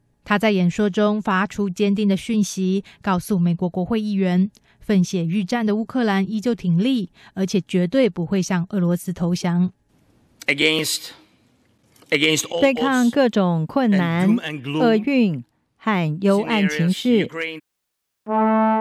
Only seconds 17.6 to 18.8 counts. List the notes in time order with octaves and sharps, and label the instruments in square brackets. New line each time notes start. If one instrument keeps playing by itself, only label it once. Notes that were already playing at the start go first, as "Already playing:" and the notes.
[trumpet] A3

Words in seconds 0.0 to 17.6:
他在演说中发出坚定的讯息，告诉美国国会议员，奋血欲战的乌克兰依旧挺立，而且绝对不会向俄罗斯投降。Against, against 对抗各种困难、厄运。和幽暗情势，